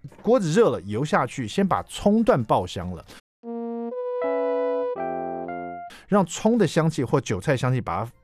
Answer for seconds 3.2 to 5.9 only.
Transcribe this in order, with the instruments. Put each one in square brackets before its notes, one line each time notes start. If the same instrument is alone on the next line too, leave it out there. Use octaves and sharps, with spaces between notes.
[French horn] A#3
B4
[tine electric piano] C#4 E5
[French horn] F2 [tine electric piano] G4 E5 G5
[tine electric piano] F5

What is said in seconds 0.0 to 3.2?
锅子热了，油下去，先把葱段爆香了，